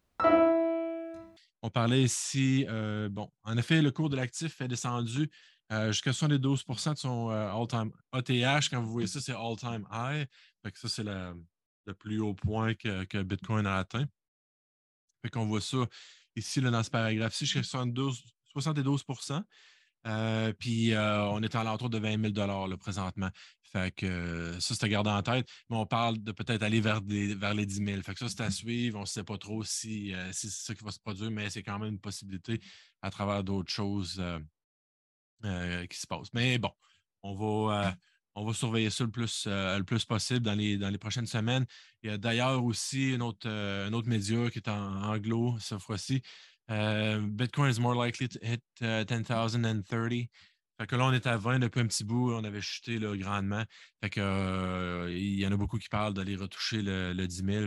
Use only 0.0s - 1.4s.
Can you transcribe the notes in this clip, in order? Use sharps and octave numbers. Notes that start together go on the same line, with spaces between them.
E4 E6